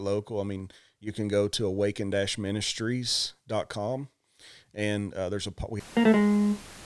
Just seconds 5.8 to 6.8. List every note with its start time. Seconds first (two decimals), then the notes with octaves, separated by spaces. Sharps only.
5.97 A#3
6.05 A3
6.14 G#3